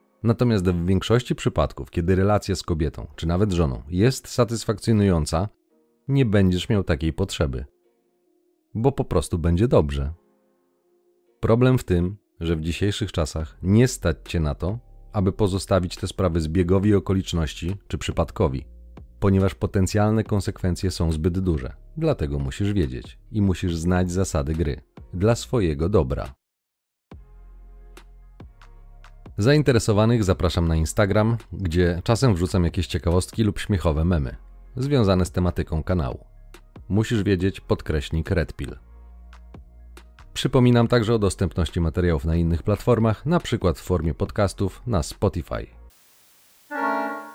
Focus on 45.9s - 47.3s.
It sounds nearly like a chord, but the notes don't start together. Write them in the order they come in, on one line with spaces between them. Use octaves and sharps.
D4 C#4 A#4 A3